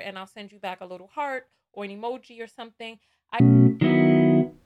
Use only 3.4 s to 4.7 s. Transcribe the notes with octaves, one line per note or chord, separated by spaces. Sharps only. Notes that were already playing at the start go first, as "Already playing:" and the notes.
Already playing: B2 F#3 A3 C#4
D#3 F#3 B3 E4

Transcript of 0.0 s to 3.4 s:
and I'll send you back a little heart or an emoji or something. I